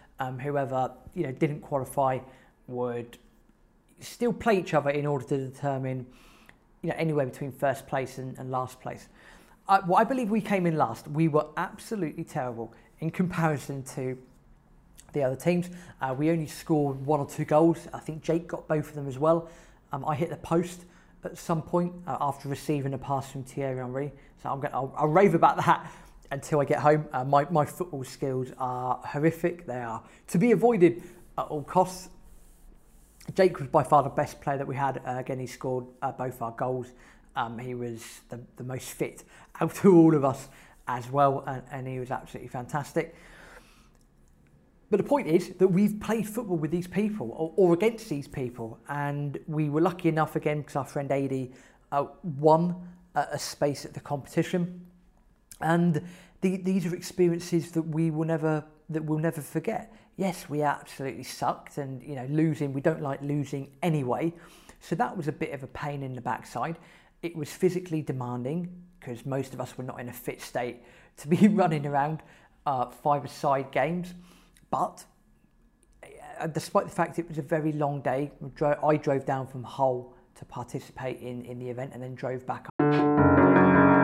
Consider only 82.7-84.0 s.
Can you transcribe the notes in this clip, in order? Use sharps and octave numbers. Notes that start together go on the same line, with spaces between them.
D3
D3
F#1
F#2
F#2
F#1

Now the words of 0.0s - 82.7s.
Um, whoever you know didn't qualify would still play each other in order to determine you know anywhere between first place and, and last place. Uh, well, I believe we came in last. We were absolutely terrible in comparison to the other teams. Uh, we only scored one or two goals. I think Jake got both of them as well. Um, I hit the post at some point uh, after receiving a pass from Thierry Henry. So I'm going I'll, I'll rave about that until I get home. Uh, my, my football skills are horrific. They are to be avoided at all costs. Jake was by far the best player that we had. Uh, again, he scored uh, both our goals. Um, he was the, the most fit out of all of us as well, and, and he was absolutely fantastic. But the point is that we've played football with these people or, or against these people, and we were lucky enough again because our friend Adi uh, won a, a, space at the competition, and the, these are experiences that we will never that we'll never forget. Yes, we absolutely sucked, and you know losing we don't like losing anyway, so that was a bit of a pain in the backside. It was physically demanding because most of us were not in a fit state to be running around uh, five-a-side games. But uh, despite the fact it was a very long day, I drove down from Hull to participate in, in the event and then drove back